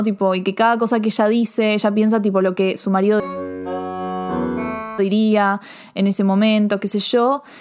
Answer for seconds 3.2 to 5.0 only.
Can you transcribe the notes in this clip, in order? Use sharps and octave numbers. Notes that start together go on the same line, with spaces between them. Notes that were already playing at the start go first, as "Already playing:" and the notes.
Already playing: F#3 C#4 C#5
F#2
F#3
F#2
E2
A3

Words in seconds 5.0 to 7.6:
diría en ese momento, qué sé yo,